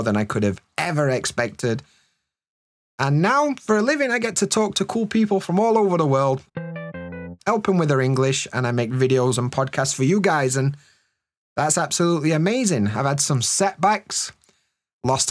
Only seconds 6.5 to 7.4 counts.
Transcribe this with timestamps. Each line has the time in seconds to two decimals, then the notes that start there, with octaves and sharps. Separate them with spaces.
6.57 E3 C5
6.76 D5
6.94 F2 C5
7.12 B4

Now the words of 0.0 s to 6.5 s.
than I could have ever expected. And now, for a living, I get to talk to cool people from all over the world,